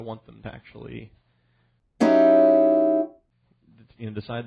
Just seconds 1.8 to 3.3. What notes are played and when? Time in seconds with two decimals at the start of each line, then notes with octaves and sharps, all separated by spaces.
2.00 F#3 C#4 D#4 E4 G4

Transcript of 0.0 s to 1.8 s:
want them to actually,